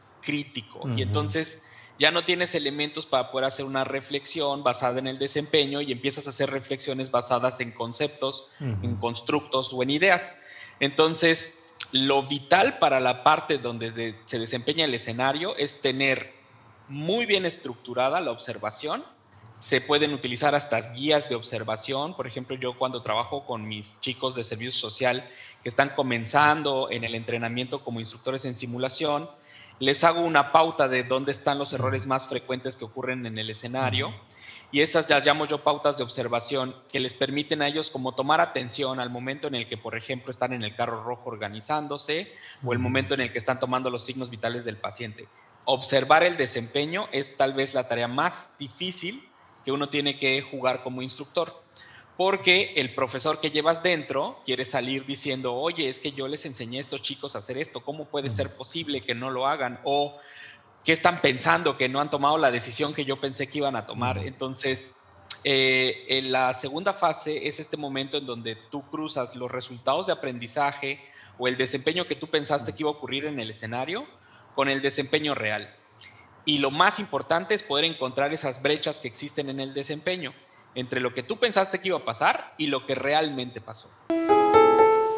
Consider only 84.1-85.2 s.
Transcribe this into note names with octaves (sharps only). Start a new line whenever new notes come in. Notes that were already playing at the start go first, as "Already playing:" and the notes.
Already playing: E4
G#4
A4
A4